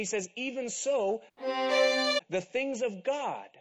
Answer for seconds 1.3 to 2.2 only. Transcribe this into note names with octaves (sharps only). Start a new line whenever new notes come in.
C4 G4
D5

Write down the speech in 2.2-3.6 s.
the things of God